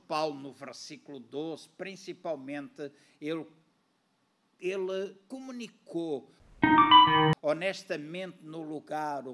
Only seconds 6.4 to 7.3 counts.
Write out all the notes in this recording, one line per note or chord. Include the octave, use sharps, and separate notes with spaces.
D#4
D6
B5
D#3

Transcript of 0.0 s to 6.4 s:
Paulo, no versículo 12, principalmente, ele, ele comunicou